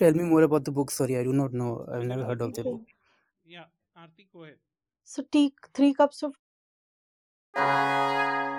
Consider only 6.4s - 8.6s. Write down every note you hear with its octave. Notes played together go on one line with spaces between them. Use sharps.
C#3 G#4 B4 C#5 F5 F#5 A#5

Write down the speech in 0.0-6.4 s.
tell me more about the book sorry i do not know i've never heard of the book Yeah, Aarti, go ahead. So, tea, Three Cups of